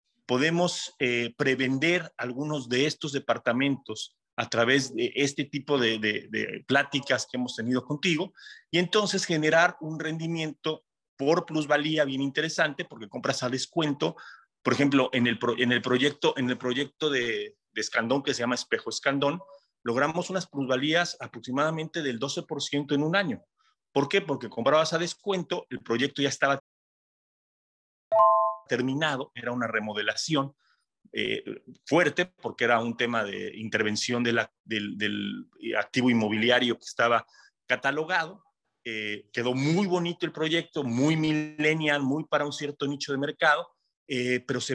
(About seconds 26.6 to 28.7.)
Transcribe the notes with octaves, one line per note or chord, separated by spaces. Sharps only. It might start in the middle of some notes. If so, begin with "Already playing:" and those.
E5 A5 C6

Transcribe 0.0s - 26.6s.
podemos eh, prevender algunos de estos departamentos a través de este tipo de, pláticas que hemos tenido contigo y entonces generar un rendimiento por plusvalía bien interesante porque compras a descuento. Por ejemplo, en el, en el proyecto, en el proyecto de, de Escandón que se llama Espejo Escandón, logramos unas plusvalías aproximadamente del 12% en un año. ¿Por qué? Porque comprabas a descuento, el proyecto ya estaba